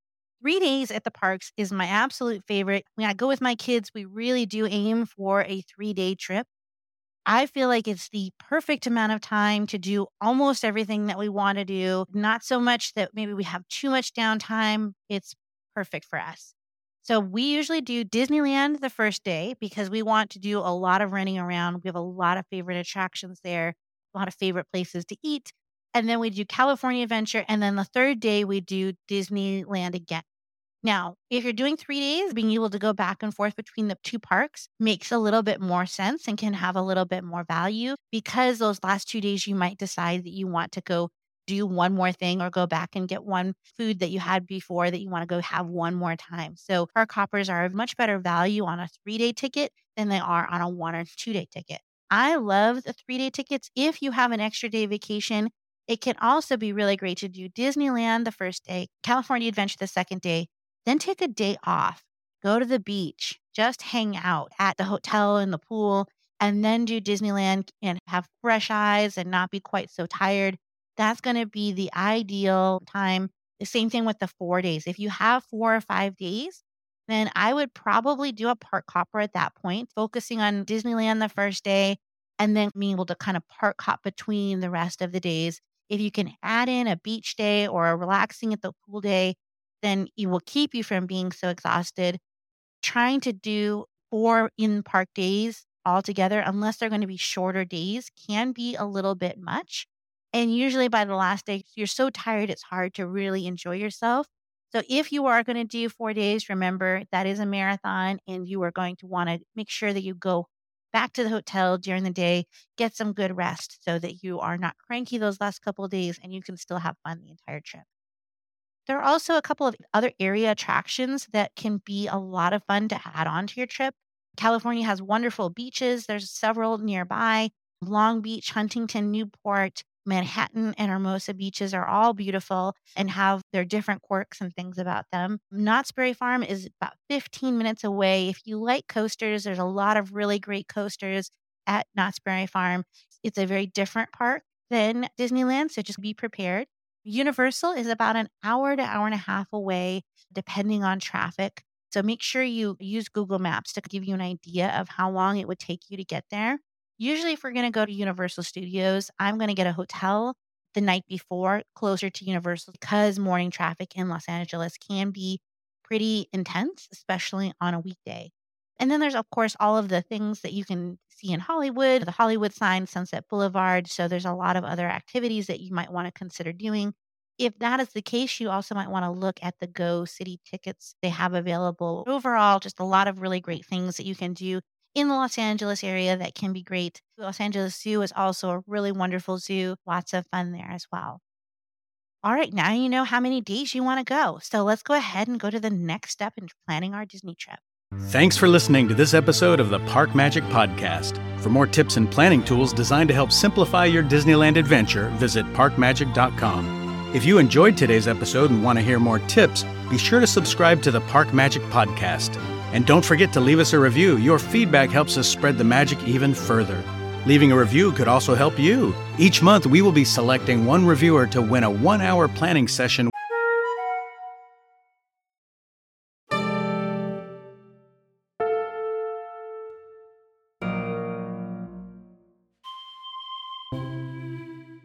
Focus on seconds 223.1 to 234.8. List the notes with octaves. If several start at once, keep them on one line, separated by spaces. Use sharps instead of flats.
G#5
A#4
B5
F#5
C3 F3 G#3 G4 A4 D5
A4 F5
A#1 F#3 A#3 D#5 F5 D7
C6
C3 E4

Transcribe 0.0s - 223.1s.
Three days at the parks is my absolute favorite. When I go with my kids, we really do aim for a three day trip. I feel like it's the perfect amount of time to do almost everything that we want to do. Not so much that maybe we have too much downtime. It's perfect for us. So we usually do Disneyland the first day because we want to do a lot of running around. We have a lot of favorite attractions there, a lot of favorite places to eat. And then we do California Adventure. And then the third day, we do Disneyland again. Now, if you're doing three days, being able to go back and forth between the two parks makes a little bit more sense and can have a little bit more value because those last two days you might decide that you want to go do one more thing or go back and get one food that you had before that you want to go have one more time. So park hoppers are a much better value on a three day ticket than they are on a one or two day ticket. I love the three day tickets. If you have an extra day vacation, it can also be really great to do Disneyland the first day, California Adventure the second day, then take a day off, go to the beach, just hang out at the hotel and the pool, and then do Disneyland and have fresh eyes and not be quite so tired. That's going to be the ideal time. The same thing with the four days. If you have four or five days, then I would probably do a park hopper at that point, focusing on Disneyland the first day and then being able to kind of park hop between the rest of the days. If you can add in a beach day or a relaxing at the pool day, then it will keep you from being so exhausted. Trying to do four in park days altogether, unless they're going to be shorter days, can be a little bit much. And usually by the last day, you're so tired, it's hard to really enjoy yourself. So if you are going to do four days, remember that is a marathon and you are going to want to make sure that you go back to the hotel during the day, get some good rest so that you are not cranky those last couple days and you can still have fun the entire trip. There are also a couple of other area attractions that can be a lot of fun to add on to your trip. California has wonderful beaches. There's several nearby Long Beach, Huntington, Newport, Manhattan and Hermosa beaches are all beautiful and have their different quirks and things about them. Knott's Berry Farm is about 15 minutes away. If you like coasters, there's a lot of really great coasters at Knott's Berry Farm. It's a very different park than Disneyland, so just be prepared. Universal is about an hour to hour and a half away, depending on traffic. So make sure you use Google Maps to give you an idea of how long it would take you to get there. Usually, if we're going to go to Universal Studios, I'm going to get a hotel the night before closer to Universal because morning traffic in Los Angeles can be pretty intense, especially on a weekday. And then there's, of course, all of the things that you can see in Hollywood, the Hollywood sign, Sunset Boulevard. So there's a lot of other activities that you might want to consider doing. If that is the case, you also might want to look at the Go City tickets they have available. Overall, just a lot of really great things that you can do in the Los Angeles area that can be great. Los Angeles Zoo is also a really wonderful zoo. Lots of fun there as well. All right, now you know how many days you want to go. So let's go ahead and go to the next step in planning our Disney trip. Thanks for listening to this episode of the Park Magic Podcast. For more tips and planning tools designed to help simplify your Disneyland adventure, visit parkmagic.com. If you enjoyed today's episode and want to hear more tips, be sure to subscribe to the Park Magic Podcast. And don't forget to leave us a review. Your feedback helps us spread the magic even further. Leaving a review could also help you. Each month, we will be selecting one reviewer to win a one hour planning session